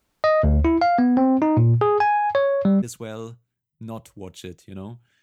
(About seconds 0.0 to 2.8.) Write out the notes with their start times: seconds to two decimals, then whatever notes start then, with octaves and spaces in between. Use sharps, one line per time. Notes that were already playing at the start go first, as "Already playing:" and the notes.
0.24 D#5
0.43 D2
0.65 E4
0.81 F5
0.99 B3
1.17 C4
1.42 D#4
1.57 A#2
1.81 G#4
2.00 G#5
2.35 C#5
2.65 G3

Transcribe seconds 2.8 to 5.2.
as well not watch it, you know?